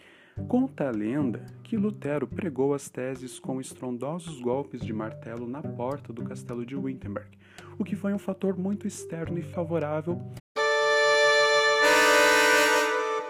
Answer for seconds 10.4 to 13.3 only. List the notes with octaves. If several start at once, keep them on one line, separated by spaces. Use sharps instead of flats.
A4 D5 D6
D4 D#4 B4